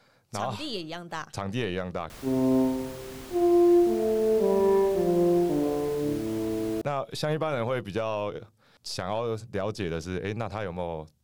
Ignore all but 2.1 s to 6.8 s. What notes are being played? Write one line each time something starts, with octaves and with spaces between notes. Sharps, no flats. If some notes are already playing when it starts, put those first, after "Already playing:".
C3
F4
A3
G3
F3
D3
A2